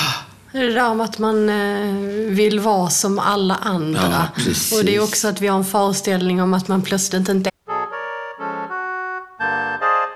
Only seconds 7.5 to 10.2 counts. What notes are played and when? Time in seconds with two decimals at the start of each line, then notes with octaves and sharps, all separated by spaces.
7.68 B2 F#3 G#4 A4
7.92 A#4 C#5 D5
8.39 F3 G#3 C#4 A4
8.69 F#4
9.40 G2 D3 A#3 A5 G6
9.81 G#4 C5 D5 D#5 F5 A5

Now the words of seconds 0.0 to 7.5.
Det där med att man eh, vill vara som alla andra. Ja, och det är också att vi har en föreställning om att man plötsligt inte